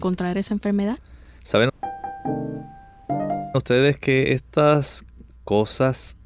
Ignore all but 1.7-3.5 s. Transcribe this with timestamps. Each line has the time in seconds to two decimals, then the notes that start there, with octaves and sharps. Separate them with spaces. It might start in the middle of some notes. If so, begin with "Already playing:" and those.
1.83 G5
2.04 G5
2.25 C3 D#3 A3 D4 G5
3.09 D3 G3 D4 F5
3.20 D#5
3.30 F5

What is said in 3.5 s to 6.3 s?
ustedes que estas cosas